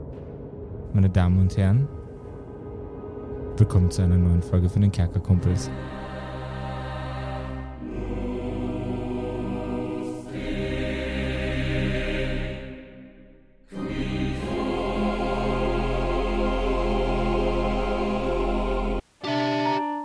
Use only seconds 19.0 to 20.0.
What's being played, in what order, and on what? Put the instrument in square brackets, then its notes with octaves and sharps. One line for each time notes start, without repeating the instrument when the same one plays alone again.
[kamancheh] D4 [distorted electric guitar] G4 E5
[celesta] A#5